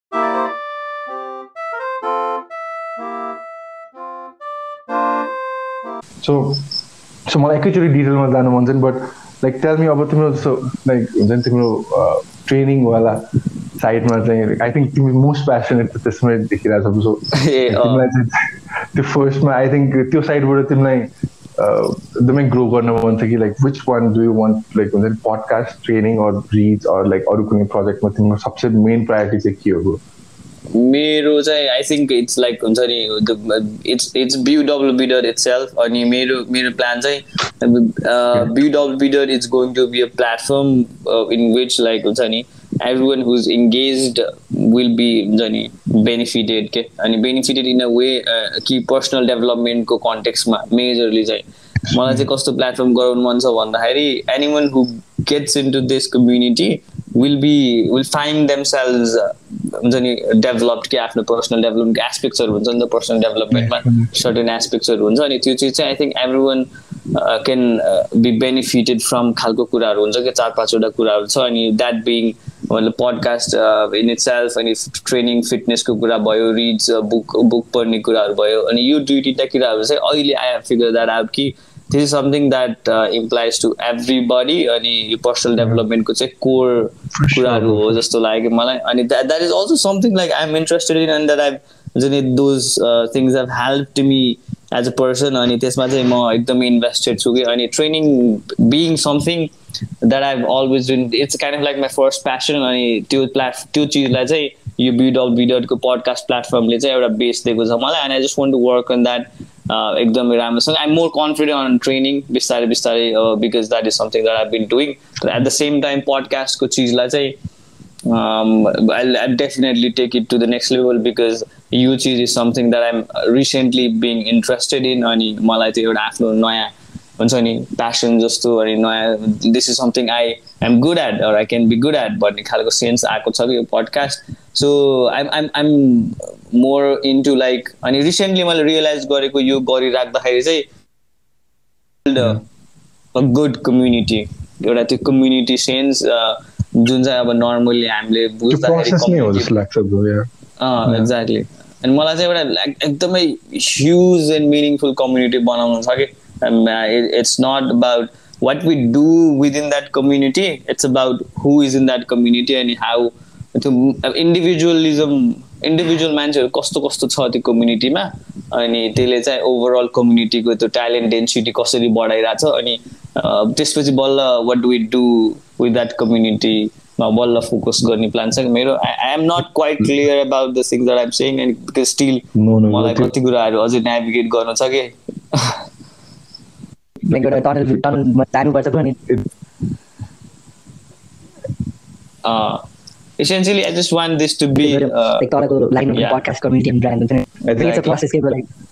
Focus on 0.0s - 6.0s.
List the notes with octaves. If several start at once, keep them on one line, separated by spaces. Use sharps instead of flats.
A#3 E4 G4 E5
D5
C5
D5
C4 G4
E5
A#4
C5
C4 F4 A4
E5
A#3 E4 G4
C4 F4
D5
A#3 D4 F4 C5
A#3 E4 G4